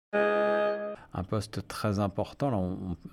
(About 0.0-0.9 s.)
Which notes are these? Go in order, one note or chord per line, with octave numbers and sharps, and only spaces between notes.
G#3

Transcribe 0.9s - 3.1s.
un poste très important. Là, on,